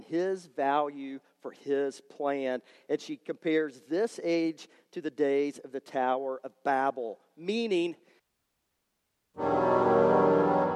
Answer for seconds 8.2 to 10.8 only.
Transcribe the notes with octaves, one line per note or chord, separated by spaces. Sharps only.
E2 G2 B2 D#3 F#3 G3